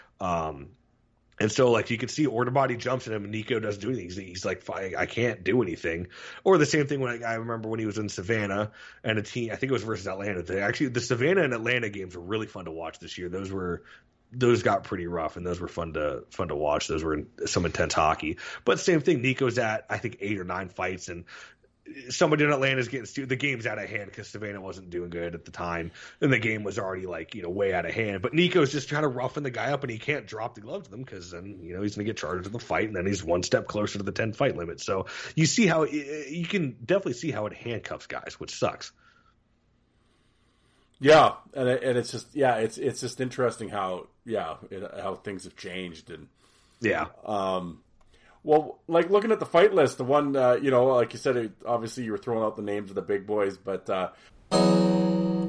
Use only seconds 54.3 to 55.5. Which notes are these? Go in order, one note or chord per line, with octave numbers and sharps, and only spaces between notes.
E2 F#3 D#4 C#5 G#5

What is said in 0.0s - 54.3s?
Um, and so like you can see Ordoobadi jumps at him and Nico doesn't do anything. He's, he's like, "Fine, I can't do anything. Or the same thing when I, I remember when he was in Savannah and a team, I think it was versus Atlanta. They actually the Savannah and Atlanta games were really fun to watch this year. Those were those got pretty rough and those were fun to fun to watch. Those were some intense hockey. But same thing, Nico's at I think eight or nine fights and somebody in Atlanta is getting stu- the game's out of hand because Savannah wasn't doing good at the time, and the game was already like you know way out of hand. But Nico's just trying to roughen the guy up, and he can't drop the gloves to them because then you know he's going to get charged with the fight, and then he's one step closer to the ten fight limit. So you see how you can definitely see how it handcuffs guys, which sucks. Yeah, and it, and it's just yeah, it's it's just interesting how yeah it, how things have changed and Yeah, um, well, like looking at the fight list, the one uh, you know, like you said, it, obviously you were throwing out the names of the big boys, but uh,